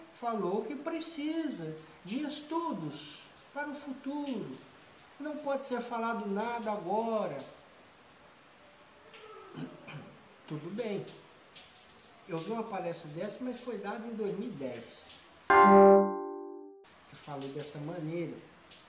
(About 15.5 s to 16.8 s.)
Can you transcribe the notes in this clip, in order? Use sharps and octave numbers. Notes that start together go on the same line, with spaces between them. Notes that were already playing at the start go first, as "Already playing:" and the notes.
Already playing: D4 F4 G4
G3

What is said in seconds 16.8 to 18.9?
que falou dessa maneira.